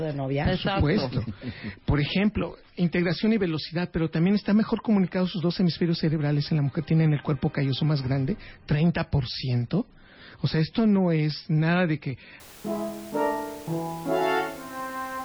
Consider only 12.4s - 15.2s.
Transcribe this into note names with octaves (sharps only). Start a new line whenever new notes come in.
G#3 E4
A3 D4 A#4
E3
C#4 E4 F#4 A4 F5
C4